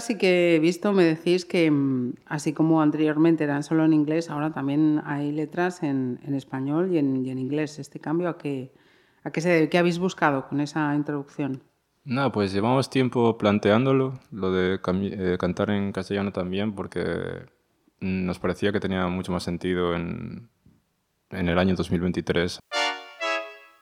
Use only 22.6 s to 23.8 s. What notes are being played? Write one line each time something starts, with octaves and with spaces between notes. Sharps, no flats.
D4 F#4 A#4 D5 F5
E4 G#4 C#5 E5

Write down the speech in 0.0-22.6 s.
sí que he visto, me decís que mm, así como anteriormente eran solo en inglés, ahora también hay letras en, en español y en, en inglés. ¿Este cambio a qué, a qué se? ¿Qué habéis buscado con esa introducción? No, pues llevamos tiempo planteándolo, lo de eh, cantar en castellano también, porque nos parecía que tenía mucho más sentido en, en el año 2023